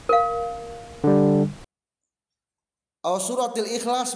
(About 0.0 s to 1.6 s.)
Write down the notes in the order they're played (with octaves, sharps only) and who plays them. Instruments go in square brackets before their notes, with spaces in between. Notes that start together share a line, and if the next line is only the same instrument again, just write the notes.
[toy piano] A#4 F5
[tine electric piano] D3 G3